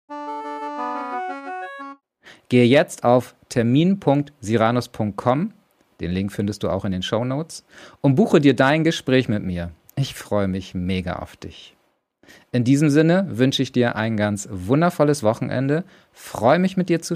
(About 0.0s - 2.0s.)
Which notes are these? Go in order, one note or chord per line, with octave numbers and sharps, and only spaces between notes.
D4
A4
D4
D4
B3
C#4
F#4
C#4
F#4
C#5
C#4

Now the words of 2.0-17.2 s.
Gehe jetzt auf termin.siranus.com den Link findest du auch in den Show Notes. Und buche dir dein Gespräch mit mir. Ich freue mich mega auf dich. In diesem Sinne wünsche ich dir ein ganz wundervolles Wochenende, freue mich mit dir zu